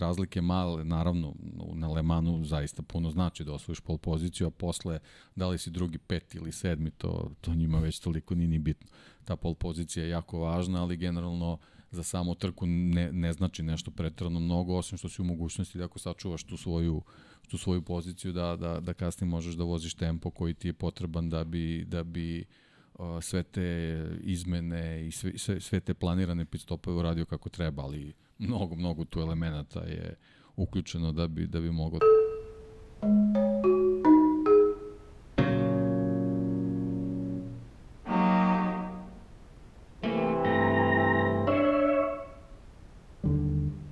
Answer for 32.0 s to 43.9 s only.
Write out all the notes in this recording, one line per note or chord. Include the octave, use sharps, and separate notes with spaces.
A4
G#3
C#5
F#4
D#4
G#4
A#2 C#3 F#3
F#3 A#3 D#4 G4
C3 E3 A3 A#3 C4
G2 A3 A#5
D4 C#5 E5
D#2 D3 G3